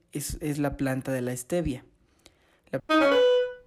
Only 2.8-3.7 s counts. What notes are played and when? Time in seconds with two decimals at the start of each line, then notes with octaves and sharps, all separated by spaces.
2.90 D#4
3.01 C#4
3.11 B4